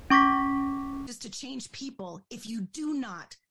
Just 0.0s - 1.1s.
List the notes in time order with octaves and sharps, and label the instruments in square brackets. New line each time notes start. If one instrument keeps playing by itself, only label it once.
[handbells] C#4 C#6 D6 A#6 B6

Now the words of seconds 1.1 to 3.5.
is to change people, if you do not